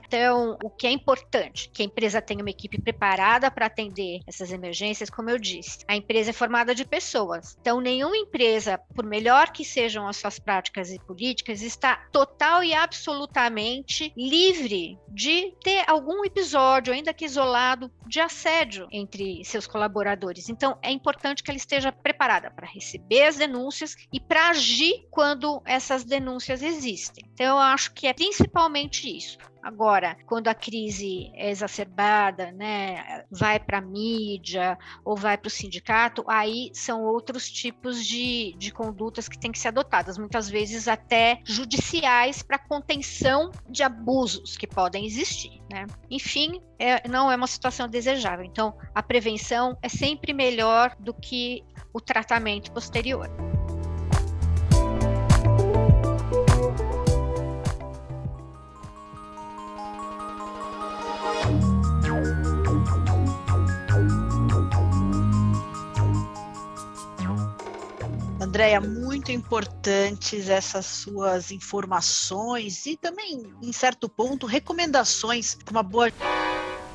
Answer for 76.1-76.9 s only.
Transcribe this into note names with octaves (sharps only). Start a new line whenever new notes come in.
D#4 F#4 G#4 B4 C5 D5